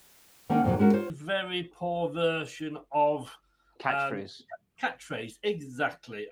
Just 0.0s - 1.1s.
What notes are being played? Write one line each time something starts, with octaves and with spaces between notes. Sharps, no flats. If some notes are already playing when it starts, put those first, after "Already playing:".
D#3 A#3 C#4 D4 F#5 G5
F2 A#2 D#3 E3 F#3
G#3 C#4 F#4 A#4
F4 C5 C#5